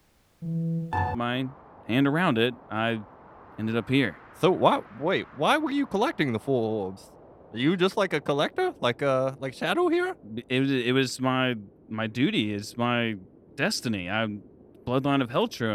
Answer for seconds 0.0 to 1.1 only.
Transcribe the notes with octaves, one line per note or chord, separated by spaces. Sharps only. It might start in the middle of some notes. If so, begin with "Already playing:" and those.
E3
C#2 F#2 B3 A5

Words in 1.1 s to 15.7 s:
my hand around it, I ended up here. So why? Wait, why were you collecting the four orbs? Are you just like a collector, like uh, like Shadow here? It was it was my my duty, it's my destiny. I'm bloodline of Heltro,